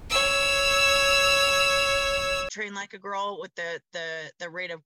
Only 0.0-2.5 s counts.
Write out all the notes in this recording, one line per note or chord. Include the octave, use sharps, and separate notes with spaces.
C#5 E6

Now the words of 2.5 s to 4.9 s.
train like a girl with the the the rate of